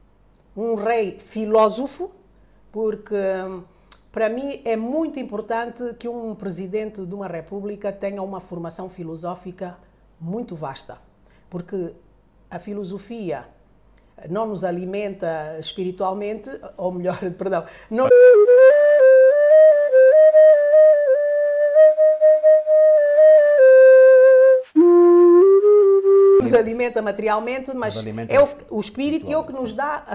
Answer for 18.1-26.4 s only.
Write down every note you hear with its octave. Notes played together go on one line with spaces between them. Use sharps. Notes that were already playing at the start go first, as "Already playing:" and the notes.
Already playing: B4
G#4
B4
C5
D5
C5
D5
D#5
D5
C5
D#5
D#5
D5
D#5
D5
C5
D5
D#5
D#5
D#5
D#5
D#5
D5
D#5
D5
C5
D#4
F4
G4
G#4
G4
G4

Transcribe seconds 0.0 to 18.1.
um rei filósofo, porque hum, para mim é muito importante que um presidente de uma república tenha uma formação filosófica muito vasta, porque a filosofia não nos alimenta espiritualmente, ou melhor, perdão, não Alimenta.